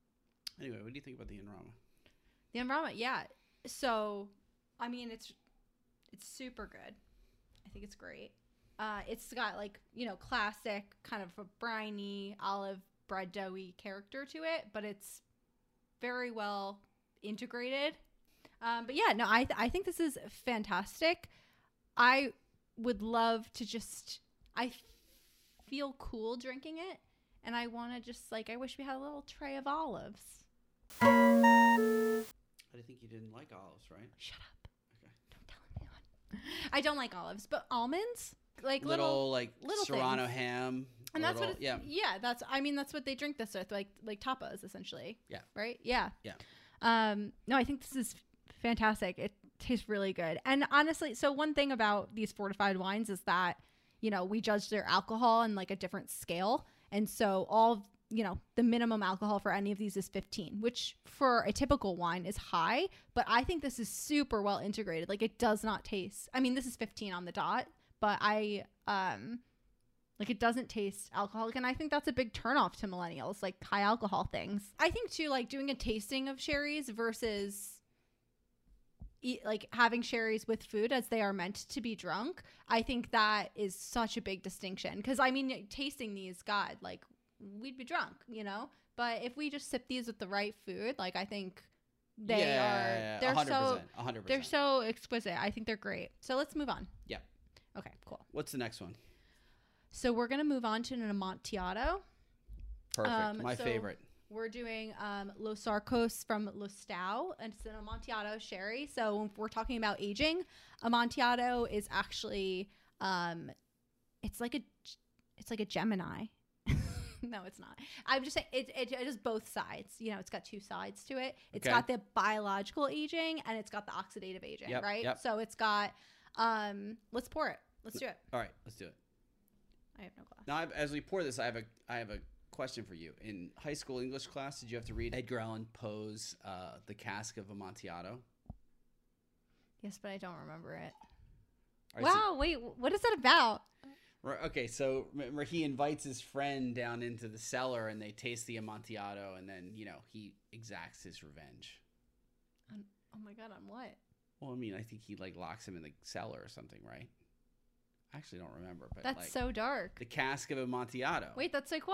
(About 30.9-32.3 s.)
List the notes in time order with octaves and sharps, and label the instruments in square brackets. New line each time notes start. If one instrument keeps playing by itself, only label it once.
[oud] A#3 C#5 [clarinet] B5
[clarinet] A#5
A4